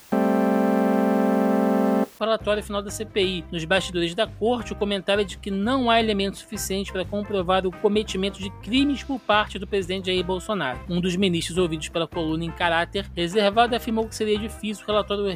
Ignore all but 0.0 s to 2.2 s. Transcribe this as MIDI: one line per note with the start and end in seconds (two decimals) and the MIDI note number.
0.12 2.04 55
0.12 2.04 57
0.12 2.04 60